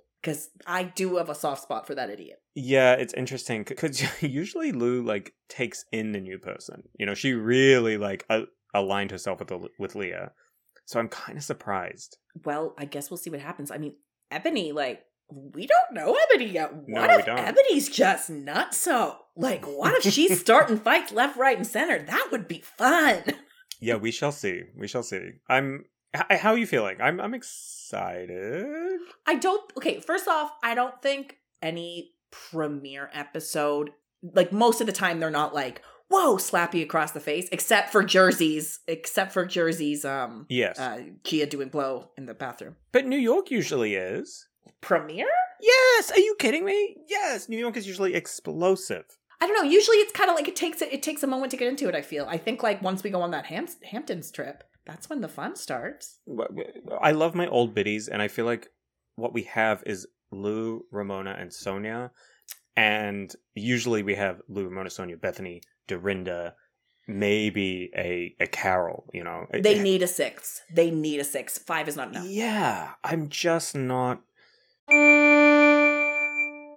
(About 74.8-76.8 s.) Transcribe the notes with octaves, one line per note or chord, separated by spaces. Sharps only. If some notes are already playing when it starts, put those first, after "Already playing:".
D4 D7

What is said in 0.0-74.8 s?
because I do have a soft spot for that idiot. Yeah, it's interesting because usually Lou like takes in the new person. You know, she really like a- aligned herself with the, with Leah. So I'm kind of surprised. Well, I guess we'll see what happens. I mean, Ebony, like, we don't know Ebony yet. What No, we if don't. Ebony's just nuts? So, like, what if she's starting fights left, right, and center? That would be fun. Yeah, we shall see. We shall see. I'm. h- How are you feeling? I'm. I'm excited. I don't. Okay, first off, I don't think any premiere episode, like, most of the time, they're not like, whoa, slap you across the face, except for Jersey's, except for Jersey's, um, Yes, uh, Gia doing blow in the bathroom. but New York usually is. Premiere? Yes. Are you kidding me? Yes. New York is usually explosive. I don't know. Usually, it's kind of like it takes it. It takes a moment to get into it. I feel. I think like once we go on that Ham- Hamptons trip, that's when the fun starts. I love my old biddies, and I feel like what we have is Lou, Ramona, and Sonja. And usually we have Lou, Ramona, Sonja, Bethenny, Dorinda, maybe a, a Carol, you know. They need a six. They need a six. Five is not enough. Yeah, I'm just not.